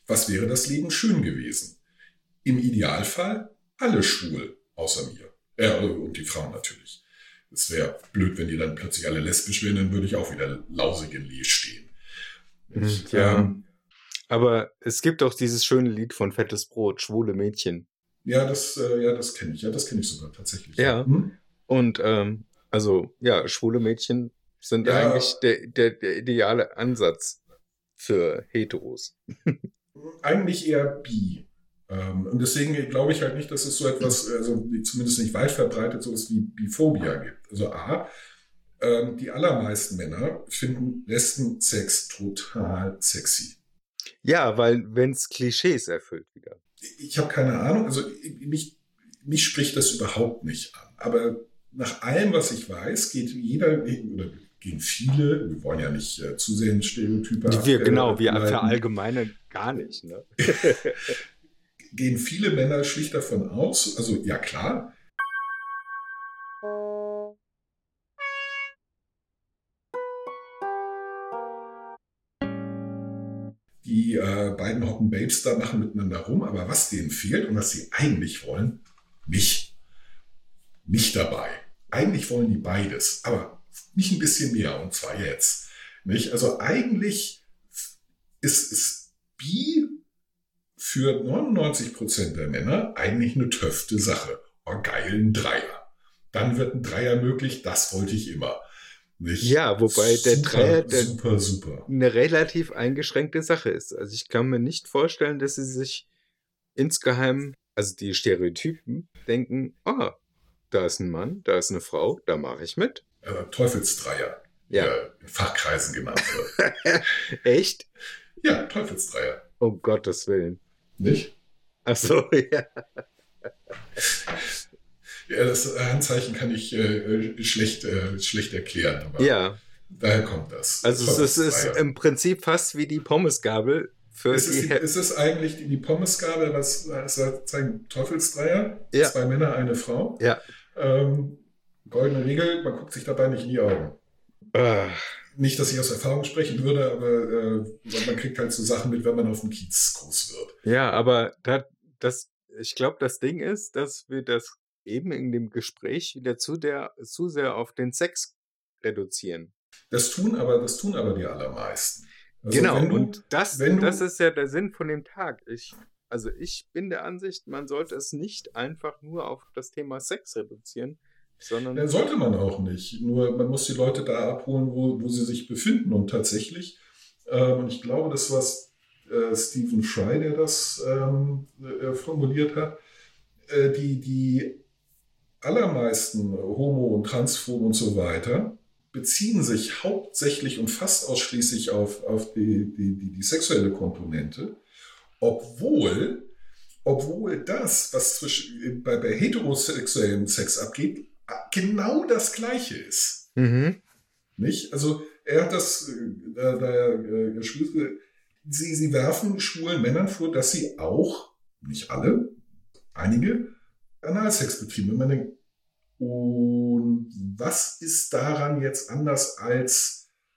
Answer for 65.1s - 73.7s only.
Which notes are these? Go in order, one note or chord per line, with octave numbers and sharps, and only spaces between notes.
C#6 G6
G#3
C#5
B4
C#6
G4
A#3
A2 G3 C#4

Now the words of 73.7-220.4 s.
die äh, beiden Hocken Babes da machen miteinander rum, aber was denen fehlt und was sie eigentlich wollen, mich. Mich dabei. Eigentlich wollen die beides, aber mich ein bisschen mehr und zwar jetzt. Nicht? Also eigentlich ist, ist Bi für 99 Prozent der Männer eigentlich eine töfte Sache. Oh, geilen Dreier. Dann wird ein Dreier möglich, das wollte ich immer. Nicht? Ja, wobei super, der Dreier der super, super. eine relativ eingeschränkte Sache ist. Also ich kann mir nicht vorstellen, dass sie sich insgeheim, also die Stereotypen, denken, ah, oh, da ist ein Mann, da ist eine Frau, da mache ich mit. Äh, Teufelsdreier, ja. der in Fachkreisen genannt wird. Echt? Ja, Teufelsdreier. Um Gottes Willen. Nicht? Ach so, ja. Ja, das Handzeichen kann ich äh, schlecht, äh, schlecht erklären. Aber ja. Daher kommt das. Also es ist im Prinzip fast wie die Pommesgabel. Für ist, es, die, ist es eigentlich die, die Pommesgabel, was, was zeigen Teufelsdreier? Ja. Zwei Männer, eine Frau. Ja. Ähm, goldene Regel, man guckt sich dabei nicht in die Augen. Ah. Nicht, dass ich aus Erfahrung sprechen würde, aber äh, man kriegt halt so Sachen mit, wenn man auf dem Kiez groß wird. Ja, aber da, das, ich glaube, das Ding ist, dass wir das eben in dem Gespräch wieder zu der, zu sehr auf den Sex reduzieren. Das tun aber, das tun aber die allermeisten. Also genau, du, und das, das ist ja der Sinn von dem Tag. Ich, also ich bin der Ansicht, man sollte es nicht einfach nur auf das Thema Sex reduzieren, sondern. Sollte man auch nicht. Nur man muss die Leute da abholen, wo, wo sie sich befinden. Und tatsächlich, ähm, ich glaube, das war äh, Stephen Fry, der das ähm, äh, formuliert hat, äh, die, die allermeisten Homo- und Transphoben und so weiter beziehen sich hauptsächlich und fast ausschließlich auf, auf die, die, die, die sexuelle Komponente, obwohl, obwohl das, was zwischen, bei, bei heterosexuellem Sex abgeht, genau das Gleiche ist. Mhm. Nicht? Also er hat das, da, da äh, sie, sie werfen schwulen Männern vor, dass sie auch, nicht alle, einige, Analsex betrieben. Und denkt, und was ist daran jetzt anders als